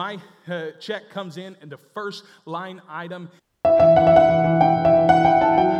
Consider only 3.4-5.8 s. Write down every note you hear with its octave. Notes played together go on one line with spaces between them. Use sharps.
E4 E5
E3 E5
E3 F#5
E5
E4 F#5
E3
E3
E3 G5
E3
E5
E3
E3 F#5
E4 G5
E4 A5
F#3 G5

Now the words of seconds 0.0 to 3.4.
my uh, check comes in, and the first line item